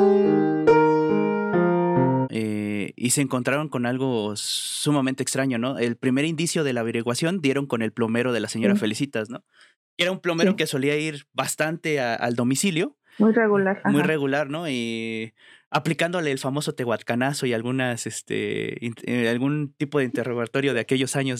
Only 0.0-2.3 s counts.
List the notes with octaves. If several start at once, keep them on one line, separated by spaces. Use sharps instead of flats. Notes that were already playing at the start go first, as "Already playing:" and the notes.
Already playing: G#3 G4
D#3
D#3 A#4
G#3
F3
C3